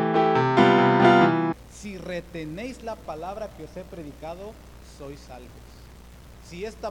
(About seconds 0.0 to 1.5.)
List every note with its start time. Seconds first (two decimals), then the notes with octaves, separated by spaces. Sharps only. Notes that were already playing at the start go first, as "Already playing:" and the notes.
Already playing: E3 A3 E4 G4
0.14 A3 E4 G4
0.35 C3
0.57 G3 B3 F4
0.78 C3
1.00 G3 B3 F4
1.21 E3